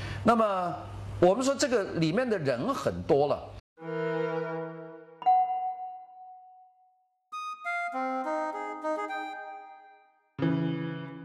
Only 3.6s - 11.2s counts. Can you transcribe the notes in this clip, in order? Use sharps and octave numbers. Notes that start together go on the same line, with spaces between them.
E3 A#4
F#5 B5
D#6
F5
C4
D#4
G#4
D#4
G#4
G5
C#3 E3